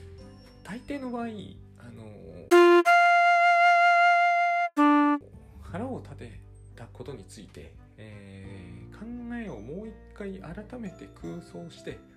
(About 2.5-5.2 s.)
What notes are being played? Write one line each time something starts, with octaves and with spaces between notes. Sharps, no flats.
F4
F5
D4